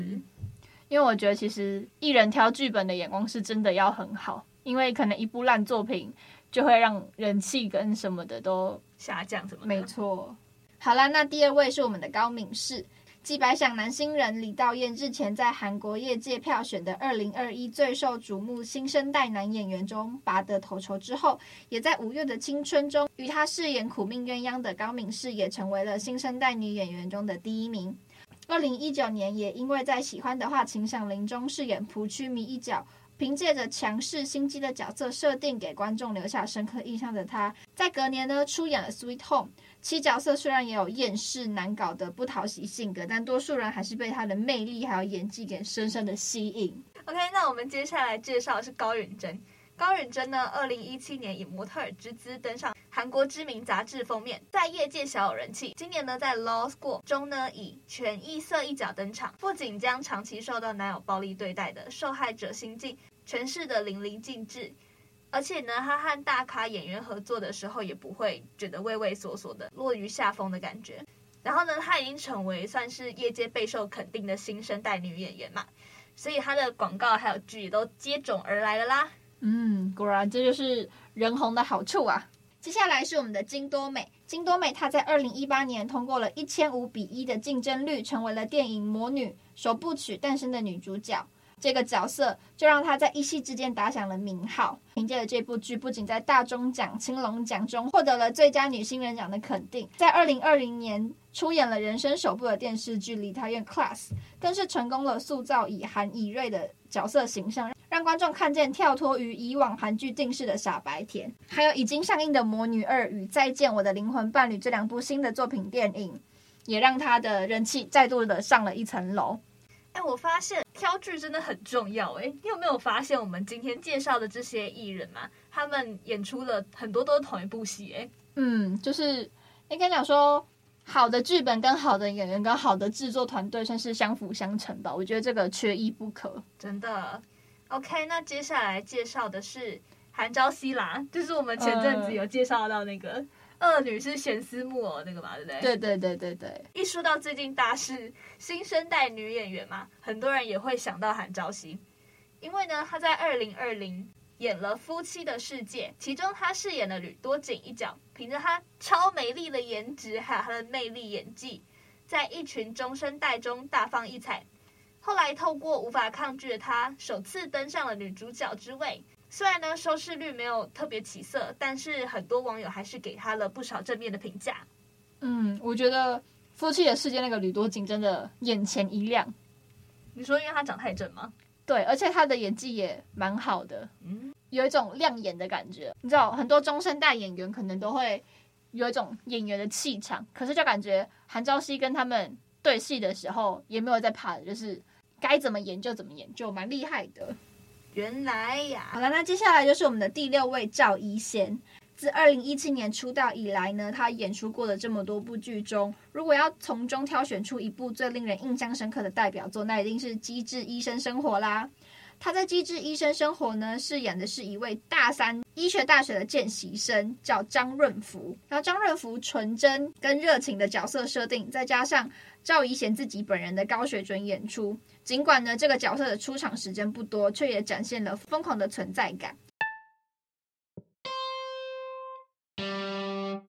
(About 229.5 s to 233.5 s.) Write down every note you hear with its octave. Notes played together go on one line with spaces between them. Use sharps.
A5
C5
G3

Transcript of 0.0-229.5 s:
嗯，因为我觉得其实艺人挑剧本的眼光是真的要很好，因为可能一部烂作品。就会让人气跟什么的都下降，什么的？没错。好啦，那第二位是我们的高敏世，继百想男新人李道彦日前在韩国业界票选的二零二一最受瞩目新生代男演员中拔得头筹之后，也在五月的青春中与他饰演苦命鸳鸯的高敏世也成为了新生代女演员中的第一名。二零一九年也因为在喜欢的话，请响铃中饰演蒲区迷一角。凭借着强势心机的角色设定，给观众留下深刻印象的他，在隔年呢出演了《Sweet Home》。其角色虽然也有厌世难搞的不讨喜性格，但多数人还是被他的魅力还有演技给深深的吸引。OK，那我们接下来介绍的是高允贞。高允贞呢，二零一七年以模特儿之姿登上韩国知名杂志封面，在业界小有人气。今年呢，在《Law School》中呢，以全异色一角登场，不仅将长期受到男友暴力对待的受害者心境诠释得淋漓尽致，而且呢，他和大咖演员合作的时候，也不会觉得畏畏缩缩的落于下风的感觉。然后呢，他已经成为算是业界备受肯定的新生代女演员嘛，所以他的广告还有剧都接踵而来了啦。嗯，果然这就是人红的好处啊！接下来是我们的金多美，金多美她在二零一八年通过了一千五比一的竞争率，成为了电影《魔女》首部曲诞生的女主角。这个角色就让她在一夕之间打响了名号。凭借着这部剧，不仅在大钟奖、青龙奖中获得了最佳女新人奖的肯定，在二零二零年出演了人生首部的电视剧《梨泰院 Class》，更是成功了塑造以韩以瑞的角色形象。让观众看见跳脱于以往韩剧定式的傻白甜，还有已经上映的《魔女二》与《再见我的灵魂伴侣》这两部新的作品电影，也让他的人气再度的上了一层楼。哎，我发现挑剧真的很重要哎，你有没有发现我们今天介绍的这些艺人嘛？他们演出了很多都是同一部戏哎。嗯，就是应该讲说，好的剧本跟好的演员跟好的制作团队算是相辅相成吧。我觉得这个缺一不可，真的。OK，那接下来介绍的是韩朝熙啦，就是我们前阵子有介绍到那个 恶女是玄思木偶那个嘛，对不对？对对对对对。一说到最近大势新生代女演员嘛，很多人也会想到韩昭熙，因为呢，她在二零二零演了《夫妻的世界》，其中她饰演了吕多景一角，凭着她超美丽的颜值还有她的魅力演技，在一群中生代中大放异彩。后来透过无法抗拒的她，首次登上了女主角之位。虽然呢收视率没有特别起色，但是很多网友还是给他了不少正面的评价。嗯，我觉得《夫妻的世界》那个吕多锦真的眼前一亮。你说因为他长太正吗？对，而且他的演技也蛮好的，嗯，有一种亮眼的感觉。你知道，很多中生代演员可能都会有一种演员的气场，可是就感觉韩昭熙跟他们对戏的时候也没有在怕，就是该怎么演就怎么演，就蛮厉害的。原来呀，好了，那接下来就是我们的第六位赵一贤。自二零一七年出道以来呢，他演出过的这么多部剧中，如果要从中挑选出一部最令人印象深刻的代表作，那一定是《机智医生生活》啦。他在《机智医生生活》呢，饰演的是一位大三医学大学的见习生，叫张润福。然后张润福纯真跟热情的角色设定，再加上赵怡贤自己本人的高水准演出，尽管呢这个角色的出场时间不多，却也展现了疯狂的存在感。